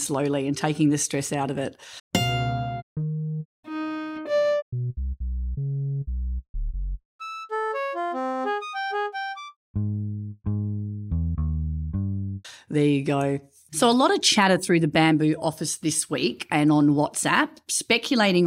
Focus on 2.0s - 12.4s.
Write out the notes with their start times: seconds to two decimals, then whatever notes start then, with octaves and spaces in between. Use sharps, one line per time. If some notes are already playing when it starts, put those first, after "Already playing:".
2.15 C#2 B2 F5
2.97 D#3
3.68 D#4
4.28 D5
4.72 B2
4.97 C2
5.20 B1
5.57 C#3
6.07 B1
6.54 D1
6.74 F#1
7.21 E6
7.51 A4
7.74 C#5
7.95 F4
8.14 C4
8.45 G#4
8.62 D#6
8.74 G5
8.92 G#4
9.14 G5
9.36 D6
9.76 G#2
10.46 G#2
11.11 E2
11.38 D#2
11.94 G2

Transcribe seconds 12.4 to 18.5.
there you go. So, a lot of chatter through the Bamboo office this week and on WhatsApp, speculating